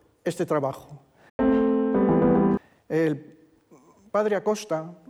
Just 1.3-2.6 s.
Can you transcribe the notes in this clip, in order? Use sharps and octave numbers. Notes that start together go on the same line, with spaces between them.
A3 C4
G3 B3
E3 G3
G3 B3
G3 B3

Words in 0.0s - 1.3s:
este trabajo.